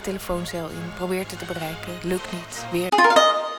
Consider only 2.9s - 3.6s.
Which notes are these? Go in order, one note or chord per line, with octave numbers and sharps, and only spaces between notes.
G#4
F4
A#4
F5
D#5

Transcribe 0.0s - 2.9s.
telefooncel in, probeert het te bereiken, lukt niet. Weer